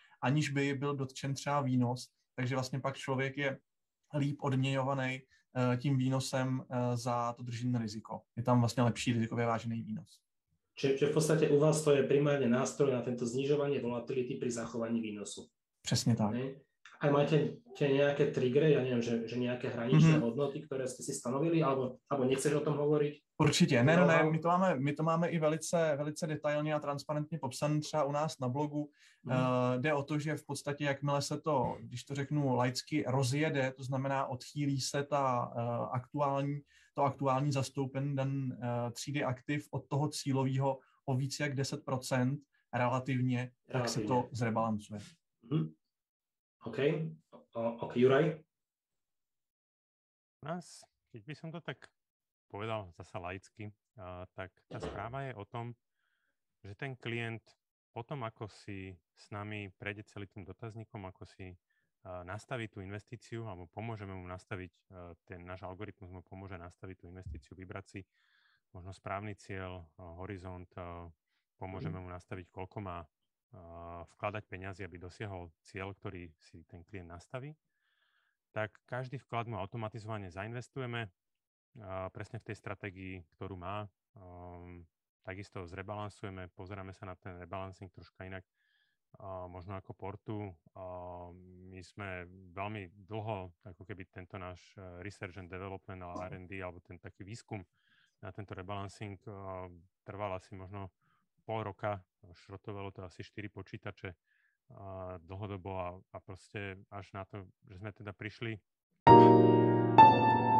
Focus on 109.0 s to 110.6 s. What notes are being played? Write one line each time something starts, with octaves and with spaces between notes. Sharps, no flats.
A#2 F#3 A#3 D#4 G4 A#5
A5